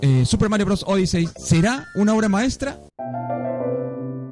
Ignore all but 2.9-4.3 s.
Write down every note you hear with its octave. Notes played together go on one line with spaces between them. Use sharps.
B2 E5 G5
F5 A5
B3 D5 F5
C5 E5
C3 B4 D5
C3